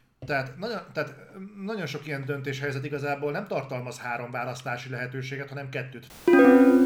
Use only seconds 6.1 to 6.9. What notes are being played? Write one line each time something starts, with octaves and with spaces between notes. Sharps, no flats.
F4
C#4
B4
C4